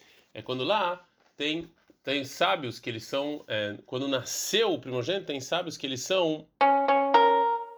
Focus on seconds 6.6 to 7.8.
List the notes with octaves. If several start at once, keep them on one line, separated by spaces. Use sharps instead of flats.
C#4
C#4
A#4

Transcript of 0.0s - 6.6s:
É quando lá tem tem sábios que eles são é, quando nasceu o primogênito tem sábios que eles são